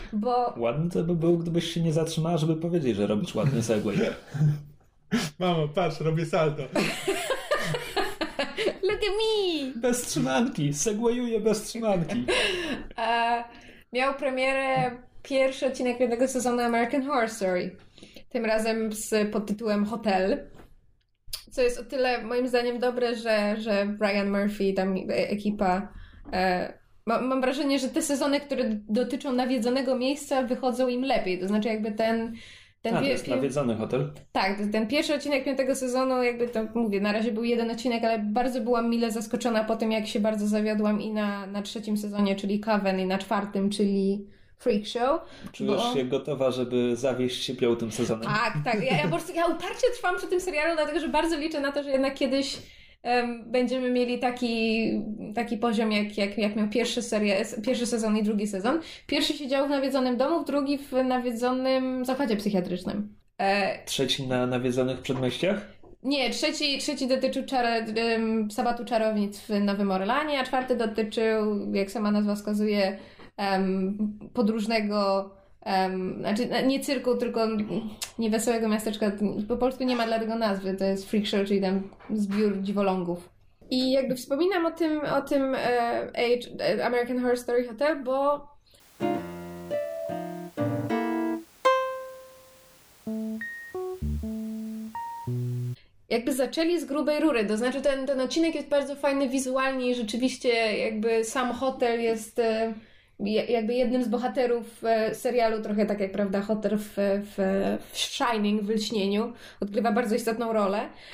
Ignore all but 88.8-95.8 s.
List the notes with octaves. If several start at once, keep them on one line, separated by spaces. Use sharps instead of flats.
C#3 G#3 D4 D#4 F4
F2 F3
D5 E5
F3 D#4
G2 A#2 C#3 D4 C5
A#3 E4 G4 A4 F#5
C5
A3
A#6
F#4
D2
A3
A#5
B2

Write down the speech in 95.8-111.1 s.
jakby zaczęli z grubej rury, to znaczy ten, ten odcinek jest bardzo fajny wizualnie i rzeczywiście jakby sam hotel jest e, je- jakby jednym z bohaterów e, serialu, trochę tak jak prawda hotel w, w, w Shining, w Lśnieniu, odgrywa bardzo istotną rolę.